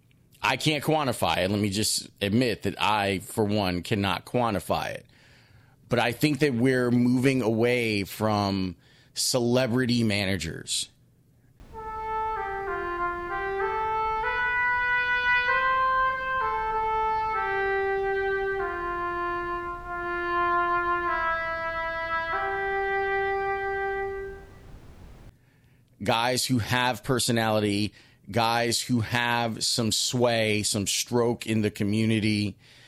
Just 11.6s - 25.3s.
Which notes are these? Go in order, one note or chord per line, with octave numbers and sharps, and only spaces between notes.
A4
G4
F4
F4
G4
A4
B4
C5
C5
A4
A4
G4
F4
F4
E4
G4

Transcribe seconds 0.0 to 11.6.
I can't quantify it. Let me just admit that I, for one, cannot quantify it. But I think that we're moving away from celebrity managers.